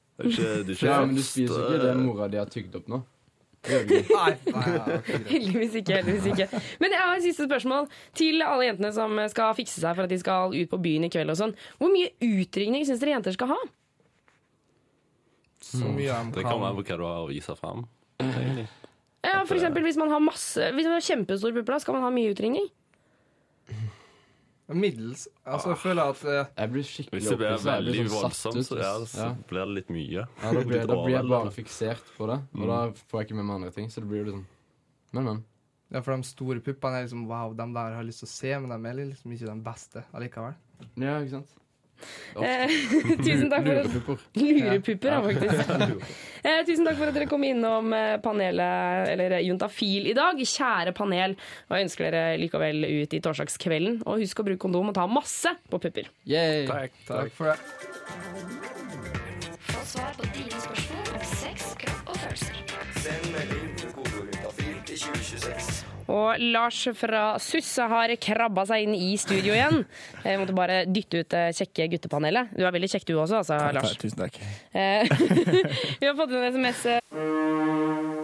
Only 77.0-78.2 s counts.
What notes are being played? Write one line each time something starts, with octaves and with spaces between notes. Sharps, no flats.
D#3